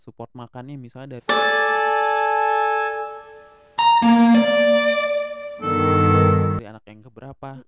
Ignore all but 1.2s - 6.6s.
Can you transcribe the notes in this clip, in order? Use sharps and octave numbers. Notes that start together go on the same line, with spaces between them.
A4 D5 G#5 A5
A#5
A#3
D5
G2 B2 D#3 A4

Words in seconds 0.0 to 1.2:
support makannya misalnya